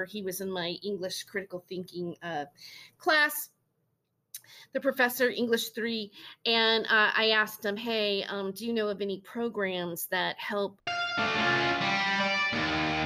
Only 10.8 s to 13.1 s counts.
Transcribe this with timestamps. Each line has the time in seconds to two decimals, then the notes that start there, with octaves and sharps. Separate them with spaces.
10.87 F5
11.18 A3 D4
11.36 C#4 F4
11.81 G3
12.20 D5
12.53 D#2